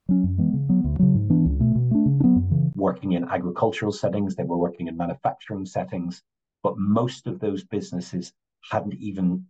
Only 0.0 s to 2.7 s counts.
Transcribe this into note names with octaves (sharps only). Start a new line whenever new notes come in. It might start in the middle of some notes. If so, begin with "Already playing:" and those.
F#3 C#4
F#2
E3 G#3 B3
C#3
F#3 B3
D2
C#3 F#3
G#2
E3 B3 D4
C#2
B2 A3
B2
A3 D4
C#3
D4
F#3 B3
F#2
C#3 E3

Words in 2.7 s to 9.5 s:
working in agricultural settings, they were working in manufacturing settings, but most of those businesses hadn't even